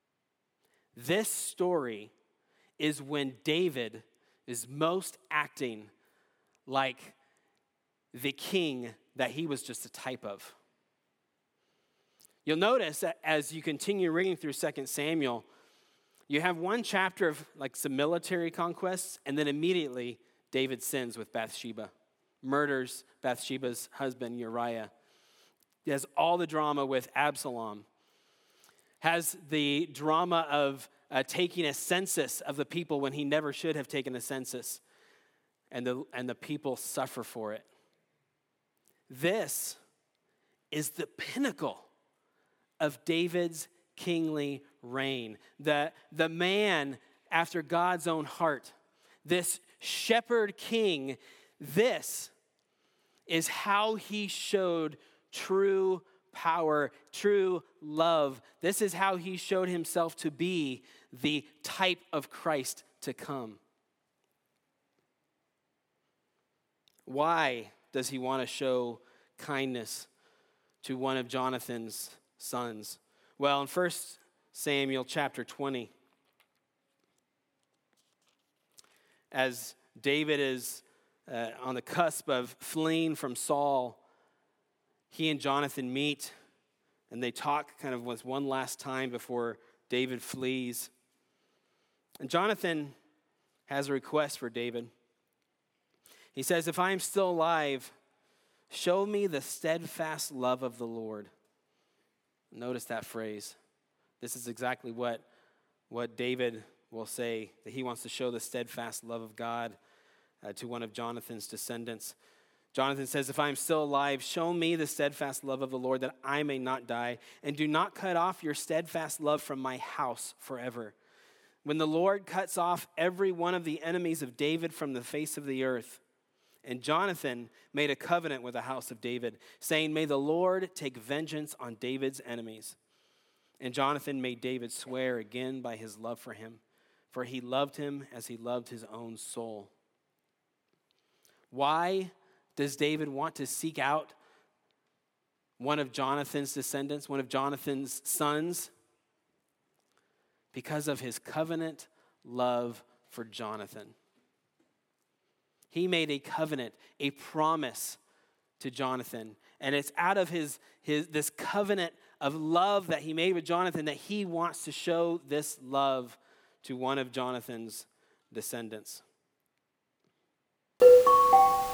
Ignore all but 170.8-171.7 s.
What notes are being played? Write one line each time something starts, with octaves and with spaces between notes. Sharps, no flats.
B4
C#6
G5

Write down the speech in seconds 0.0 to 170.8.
This story is when David is most acting like the king that he was just a type of. You'll notice that as you continue reading through 2 Samuel, you have one chapter of like some military conquests, and then immediately David sins with Bathsheba murders Bathsheba's husband, Uriah. He has all the drama with Absalom, has the drama of uh, taking a census of the people when he never should have taken a census, and the, and the people suffer for it. This is the pinnacle of David's kingly reign. The, the man after God's own heart, this shepherd king this is how he showed true power, true love. This is how he showed himself to be the type of Christ to come. Why does he want to show kindness to one of Jonathan's sons? Well, in 1 Samuel chapter 20, as David is uh, on the cusp of fleeing from Saul, he and Jonathan meet and they talk kind of with one last time before David flees. And Jonathan has a request for David. He says, If I am still alive, show me the steadfast love of the Lord. Notice that phrase. This is exactly what, what David will say that he wants to show the steadfast love of God uh, to one of Jonathan's descendants. Jonathan says, If I am still alive, show me the steadfast love of the Lord that I may not die, and do not cut off your steadfast love from my house forever. When the Lord cuts off every one of the enemies of David from the face of the earth, and Jonathan made a covenant with the house of David, saying, May the Lord take vengeance on David's enemies. And Jonathan made David swear again by his love for him, for he loved him as he loved his own soul. Why does David want to seek out one of Jonathan's descendants, one of Jonathan's sons? Because of his covenant love for Jonathan. He made a covenant, a promise to Jonathan. And it's out of his, his this covenant of love that he made with Jonathan that he wants to show this love to one of Jonathan's descendants.